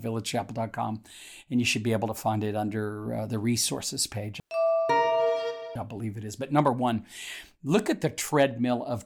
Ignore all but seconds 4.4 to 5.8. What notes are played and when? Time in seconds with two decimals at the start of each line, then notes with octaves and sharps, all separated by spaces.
4.51 E5 D6
4.89 A#4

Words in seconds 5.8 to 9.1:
I believe it is. But number one, look at the treadmill of